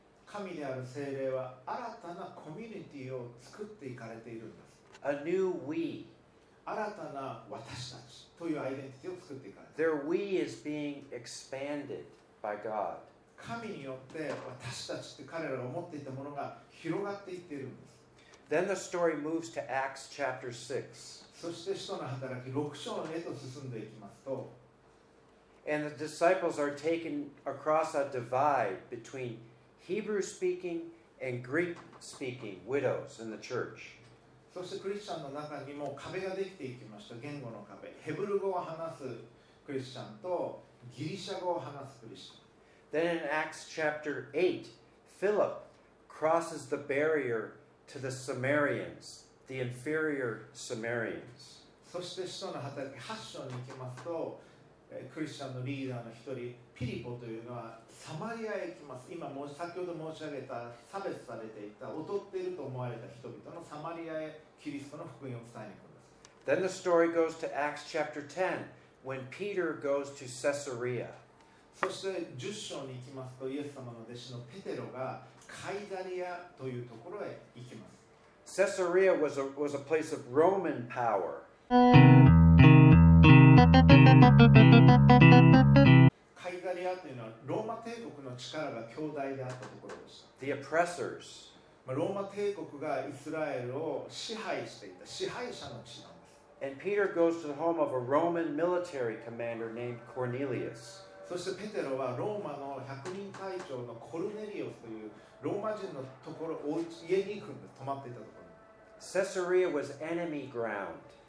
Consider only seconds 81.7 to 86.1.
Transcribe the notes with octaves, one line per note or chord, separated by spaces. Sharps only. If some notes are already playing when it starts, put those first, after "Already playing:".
Already playing: B3
C3 D#3
E2
C3 D#3
E2
C3 D#3
E2 B3
C4
C3 D#3 C#4
C4
C#2 B3
A#3
C3 E3 A3
A#3
C#2 B3
B3
C3 E3
B3
C#2 C4
C#4
C3 E3